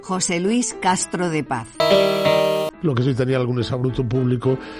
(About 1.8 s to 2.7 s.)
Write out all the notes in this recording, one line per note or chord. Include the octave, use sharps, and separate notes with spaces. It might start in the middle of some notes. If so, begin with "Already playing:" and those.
Already playing: D#3 E4
G3
D#3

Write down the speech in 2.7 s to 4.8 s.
Lo que sí tenía algún exabruto público,